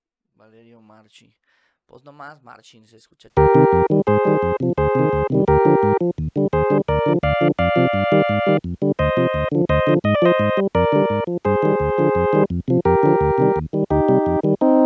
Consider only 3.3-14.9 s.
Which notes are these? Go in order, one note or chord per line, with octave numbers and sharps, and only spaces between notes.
D2 G4 A#4
C3 D#3
F2
D#3 G3
G#2 G#4 C5
D#3 G3
F2
C3 F3
D2 G#4 C5
C3 D#3
D2
C3 D#3 G3
D2 G4 A#4
D3 F3
G#2
F3
D#2
D3 G3
D#2 G#4 C5
D3 G3
D2 A#4 D5
D3 F3
D2 D5 F5
D3 F3
F2 D5 F5
C3 F3
G2
D#3 G3
G#2
D#3 G3
F2
D3 G3
D2 C5 D#5
C3 F3
D2
D3 F3
D2 C5 D#5
D3 F3
G#2 D#5
D5
F3 C5 D#5
G#2
G3
F2 A#4 D5
D3 G3
G#2
F3
G2 G#4 C5
D#3 G3
D2
D3 F3
F2
D#3 G3
F2
C3 F3
F2 G4 A#4
D3 F3
D2
C3 D#3 G3
D#2
D#3 G3
D2 D#4 G4
C3 G3
F2
D#3 G3
C4 D#4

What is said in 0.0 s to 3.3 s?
Valerio Marchi. Pues nomás Marchi se escucha